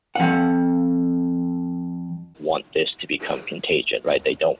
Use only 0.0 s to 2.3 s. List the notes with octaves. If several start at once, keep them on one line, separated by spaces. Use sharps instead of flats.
F2 F#5